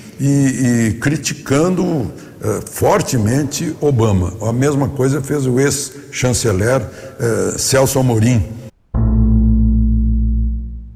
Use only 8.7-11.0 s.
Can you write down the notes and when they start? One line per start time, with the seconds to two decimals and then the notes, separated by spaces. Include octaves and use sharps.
8.94 A#1 A2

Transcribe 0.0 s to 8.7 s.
e, e criticando uh, fortemente Obama. A mesma coisa fez o ex-chanceler uh, Celso Amorim,